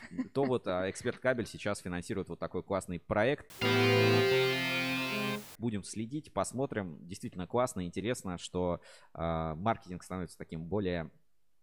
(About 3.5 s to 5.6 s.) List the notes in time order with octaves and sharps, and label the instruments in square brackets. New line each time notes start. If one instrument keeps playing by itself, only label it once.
[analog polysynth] A2 E3 B3 [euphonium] G4 [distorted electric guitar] C5 F5
[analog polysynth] C3
[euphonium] G#3